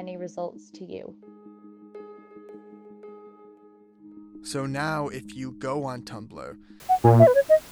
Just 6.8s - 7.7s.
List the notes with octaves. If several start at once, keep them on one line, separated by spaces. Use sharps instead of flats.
F#5
A#2 G#5
E5
B4
C#5
D#5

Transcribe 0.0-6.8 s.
any results to you. So now, if you go on Tumblr,